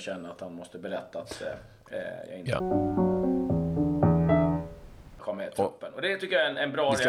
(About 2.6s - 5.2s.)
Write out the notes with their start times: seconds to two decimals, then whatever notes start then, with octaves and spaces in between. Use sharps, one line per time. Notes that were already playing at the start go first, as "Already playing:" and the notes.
Already playing: F#3 F#5
2.70 G2
2.97 F#3
3.23 C4
3.50 E2
3.76 D3
4.03 E2
4.29 D3 E5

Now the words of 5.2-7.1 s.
kom med i truppen. Och det tycker jag är en, en bra ska...